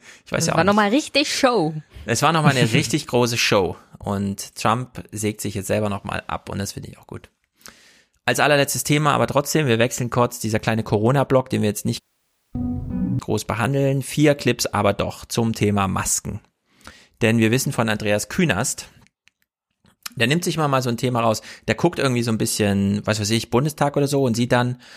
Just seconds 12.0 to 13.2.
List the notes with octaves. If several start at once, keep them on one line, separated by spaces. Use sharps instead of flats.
F#2 C#3 B3
D#1
F#3 G3 B3
B2 C#4 D4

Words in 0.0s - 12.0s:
Ich weiß das ja auch war nicht. nochmal richtig Show. Es war nochmal eine richtig große Show. Und Trump sägt sich jetzt selber nochmal ab. Und das finde ich auch gut. Als allerletztes Thema, aber trotzdem, wir wechseln kurz dieser kleine Corona-Block, den wir jetzt nicht